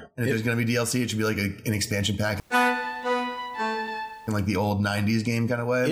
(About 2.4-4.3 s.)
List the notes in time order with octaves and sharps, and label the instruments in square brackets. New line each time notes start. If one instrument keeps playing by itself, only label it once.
[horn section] B3 [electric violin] A5
[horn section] B3 [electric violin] B5
[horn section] A3 [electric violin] A5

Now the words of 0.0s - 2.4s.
And if there's going to be DLC, it should be like a, an expansion pack